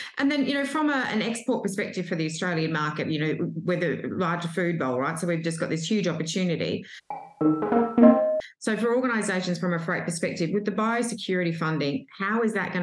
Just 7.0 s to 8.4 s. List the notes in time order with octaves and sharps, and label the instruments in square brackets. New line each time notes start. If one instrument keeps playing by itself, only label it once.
[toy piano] G#5
[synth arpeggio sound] D#3 [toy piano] A#4
[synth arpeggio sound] G#3
[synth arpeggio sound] A#3 [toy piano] A#4
[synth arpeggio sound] A#3
[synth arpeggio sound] C4 [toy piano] D#5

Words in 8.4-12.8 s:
So for organisations from a freight perspective, with the biosecurity funding, how is that going